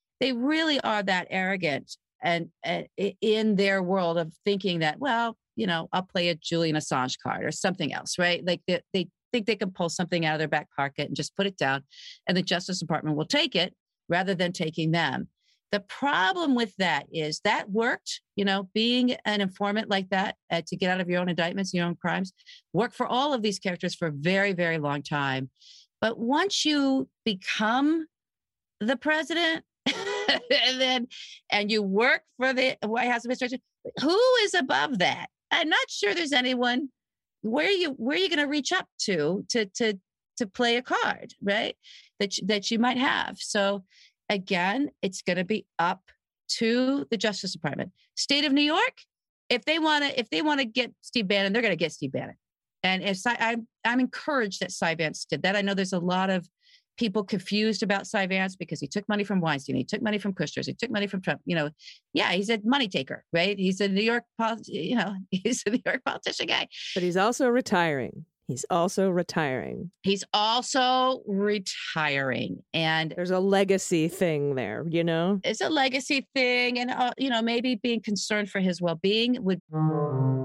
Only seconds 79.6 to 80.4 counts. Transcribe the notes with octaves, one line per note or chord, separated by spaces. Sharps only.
D#3
D3
C3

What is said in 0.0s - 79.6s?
they really are that arrogant and, and in their world of thinking that well you know i'll play a julian assange card or something else right like they, they think they can pull something out of their back pocket and just put it down and the justice department will take it rather than taking them the problem with that is that worked you know being an informant like that uh, to get out of your own indictments your own crimes worked for all of these characters for a very very long time but once you become the president and then and you work for the White House administration. Who is above that? I'm not sure there's anyone where you where you going to reach up to to to to play a card, right? That you- that you might have. So again, it's going to be up to the Justice Department. State of New York, if they want to if they want to get Steve Bannon, they're going to get Steve Bannon. And if I'm I'm encouraged that Cy Vance did that. I know there's a lot of people confused about Cy Vance because he took money from Weinstein, he took money from Kushner, he took money from Trump. You know, yeah, he's a money taker, right? He's a New York, you know, he's a New York politician guy. But he's also retiring. He's also retiring. He's also retiring, and There's a legacy thing there, you know? it's a legacy thing, and uh, you know, maybe being concerned for his well-being would